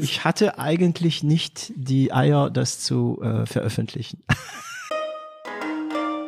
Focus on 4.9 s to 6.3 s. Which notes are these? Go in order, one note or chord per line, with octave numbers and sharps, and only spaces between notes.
D#5
G#3 B3
D#3
D#3 A#3 D5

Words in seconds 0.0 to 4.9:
ich hatte eigentlich nicht die Eier, das zu äh, veröffentlichen.